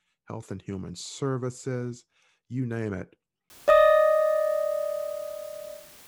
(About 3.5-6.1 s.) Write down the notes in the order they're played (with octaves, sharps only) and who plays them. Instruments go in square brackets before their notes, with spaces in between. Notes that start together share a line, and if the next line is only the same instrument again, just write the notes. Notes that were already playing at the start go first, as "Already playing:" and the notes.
[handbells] D5 D#5 D#6